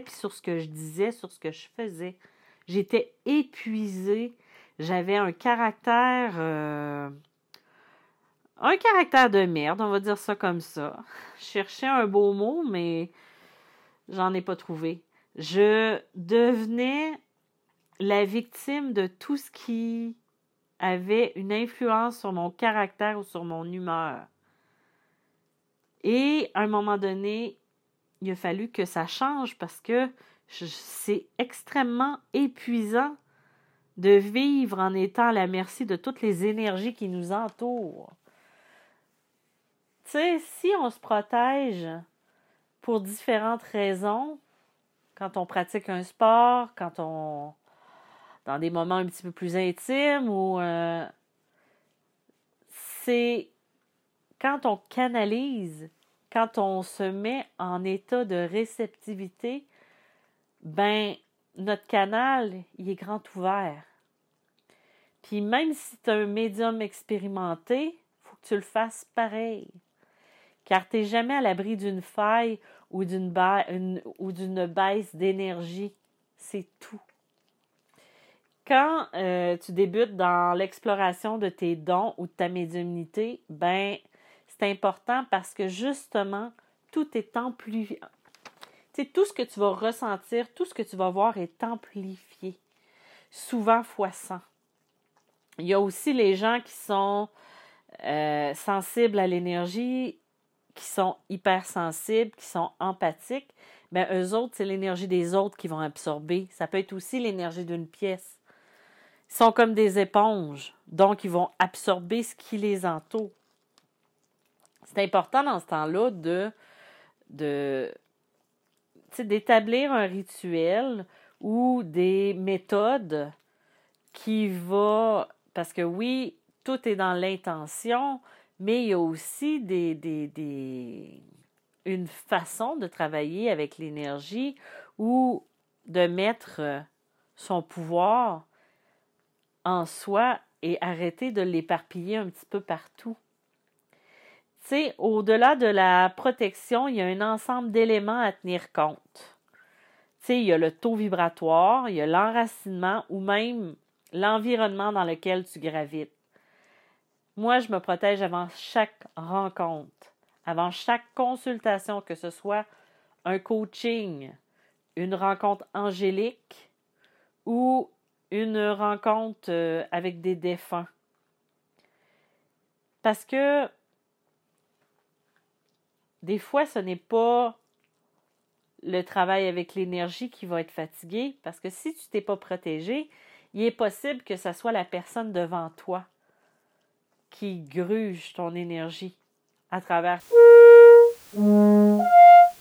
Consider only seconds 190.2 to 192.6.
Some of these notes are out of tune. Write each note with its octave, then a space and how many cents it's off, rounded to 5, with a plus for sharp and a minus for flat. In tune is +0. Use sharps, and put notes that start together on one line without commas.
A#4 +15
G#3 +0
F5 +5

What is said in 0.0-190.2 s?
puis sur ce que je disais, sur ce que je faisais. J'étais épuisée. J'avais un caractère euh, un caractère de merde, on va dire ça comme ça. Je cherchais un beau mot, mais j'en ai pas trouvé. Je devenais la victime de tout ce qui avait une influence sur mon caractère ou sur mon humeur. Et à un moment donné, il a fallu que ça change parce que c'est extrêmement épuisant de vivre en étant à la merci de toutes les énergies qui nous entourent. Tu sais, si on se protège pour différentes raisons, quand on pratique un sport, quand on dans des moments un petit peu plus intimes ou euh, c'est quand on canalise, quand on se met en état de réceptivité, ben notre canal, il est grand ouvert. Puis même si tu es un médium expérimenté, faut que tu le fasses pareil car tu n'es jamais à l'abri d'une faille ou d'une baisse d'énergie. C'est tout. Quand euh, tu débutes dans l'exploration de tes dons ou de ta médiumnité, ben c'est important parce que justement, tout est amplifié. Tu sais, tout ce que tu vas ressentir, tout ce que tu vas voir est amplifié, souvent fois 100. Il y a aussi les gens qui sont euh, sensibles à l'énergie qui sont hypersensibles, qui sont empathiques, ben eux autres, c'est l'énergie des autres qui vont absorber. Ça peut être aussi l'énergie d'une pièce. Ils sont comme des éponges, donc ils vont absorber ce qui les entoure. C'est important dans ce temps-là de, de d'établir un rituel ou des méthodes qui va parce que oui, tout est dans l'intention, mais il y a aussi une façon de travailler avec l'énergie ou de mettre son pouvoir en soi et arrêter de l'éparpiller un petit peu partout. Tu sais, au-delà de la protection, il y a un ensemble d'éléments à tenir compte. Tu sais, il y a le taux vibratoire, il y a l'enracinement ou même l'environnement dans lequel tu gravites. Moi, je me protège avant chaque rencontre, avant chaque consultation, que ce soit un coaching, une rencontre angélique ou une rencontre euh, avec des défunts. Parce que des fois, ce n'est pas le travail avec l'énergie qui va être fatigué, parce que si tu t'es pas protégé, il est possible que ce soit la personne devant toi qui gruge ton énergie à travers